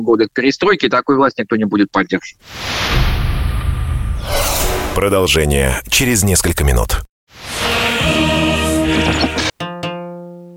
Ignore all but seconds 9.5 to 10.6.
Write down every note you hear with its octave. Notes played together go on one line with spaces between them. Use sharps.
F3
F3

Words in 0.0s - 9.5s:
годы перестройки, такой власть никто не будет поддерживать. Продолжение через несколько минут.